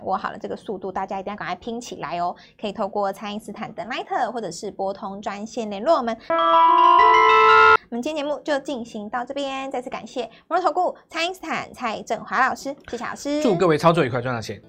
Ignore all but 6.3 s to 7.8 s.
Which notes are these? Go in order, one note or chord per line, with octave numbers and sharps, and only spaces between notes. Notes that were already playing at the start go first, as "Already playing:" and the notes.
Already playing: E4
D6
B5
F4 C6
B5
C6
A4 B5 B6
C6 C7
E6 E7
E7
F6 F7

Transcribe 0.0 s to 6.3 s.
掌握好了这个速度，大家一定要赶快拼起来哦！可以透过蔡因斯坦的 Line 或者是拨通专线联络我们。